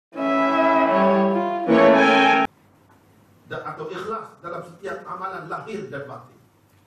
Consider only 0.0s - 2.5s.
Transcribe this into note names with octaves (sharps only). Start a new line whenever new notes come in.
A2 E3 C#4 E4 E5
G3 C#5
F4
C#2 E3 A3 A#3 C#4 C#5
A4 A#4 G5 G#5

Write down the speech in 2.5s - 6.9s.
atau ikhlas dalam setiap amalan lahir dan batin.